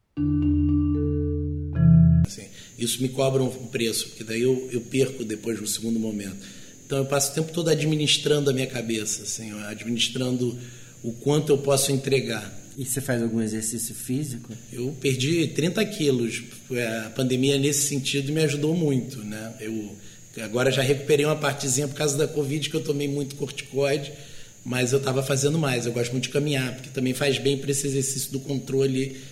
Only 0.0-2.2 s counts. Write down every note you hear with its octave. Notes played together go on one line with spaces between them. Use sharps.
E2 D3 D4
D4
D4
E2 D3 A4
E2 C3 E3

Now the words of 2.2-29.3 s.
Assim. Isso me cobra um preço, porque daí eu, eu perco depois no segundo momento. Então eu passo o tempo todo administrando a minha cabeça, assim, administrando o quanto eu posso entregar. E você faz algum exercício físico? Eu perdi 30 quilos. A pandemia, nesse sentido, me ajudou muito. Né? Eu agora já recuperei uma partezinha por causa da Covid, que eu tomei muito corticoide, mas eu estava fazendo mais. Eu gosto muito de caminhar, porque também faz bem para esse exercício do controle